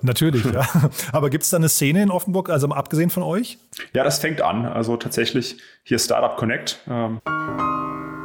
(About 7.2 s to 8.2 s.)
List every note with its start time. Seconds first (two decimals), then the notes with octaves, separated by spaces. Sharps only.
7.26 D#3 C#6 F6
7.48 C2
7.59 C6 D#6